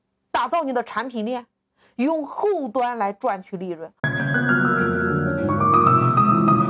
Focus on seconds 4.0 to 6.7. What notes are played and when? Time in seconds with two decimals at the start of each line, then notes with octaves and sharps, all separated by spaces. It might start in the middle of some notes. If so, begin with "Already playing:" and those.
4.03 C#3 G#6
4.19 C#3 G6
4.34 B3 F#6
4.49 F#3 F6
4.64 A#3 E6
4.81 F2
4.95 F#3
5.10 D3
5.26 C#4
5.41 G#2
5.49 C#6
5.57 A#3 D6
5.71 F3 D#6
5.86 C3 E6
6.01 C3
6.17 G#3 D#6
6.32 E3
6.47 C#3 D#6